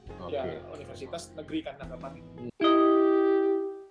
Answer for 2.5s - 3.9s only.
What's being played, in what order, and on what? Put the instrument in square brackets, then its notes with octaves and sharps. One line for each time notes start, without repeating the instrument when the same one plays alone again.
[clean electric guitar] E4 D#5 [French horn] G4